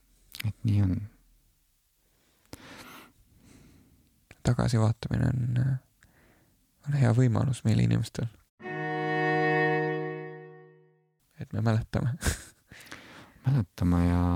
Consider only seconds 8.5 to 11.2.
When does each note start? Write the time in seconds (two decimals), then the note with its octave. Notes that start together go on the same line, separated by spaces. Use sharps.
8.61 D#3 F#4